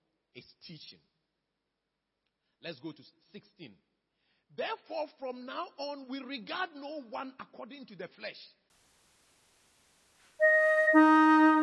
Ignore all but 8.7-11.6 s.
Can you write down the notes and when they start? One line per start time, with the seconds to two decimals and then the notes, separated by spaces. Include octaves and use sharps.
10.40 D#5
10.93 D#4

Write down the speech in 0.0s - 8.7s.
is teaching. Let's go to 16. Therefore, from now on, we regard no one according to the flesh.